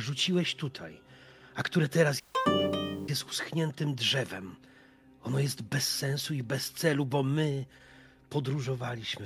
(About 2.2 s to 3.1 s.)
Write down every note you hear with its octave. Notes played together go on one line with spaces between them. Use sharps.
C5
F#2 D3 G3 C4 G4 D5
D#5